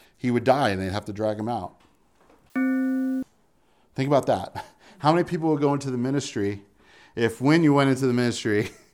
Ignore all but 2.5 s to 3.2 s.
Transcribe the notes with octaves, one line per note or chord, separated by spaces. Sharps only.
C4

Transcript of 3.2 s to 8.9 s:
Think about that. How many people would go into the ministry if when you went into the ministry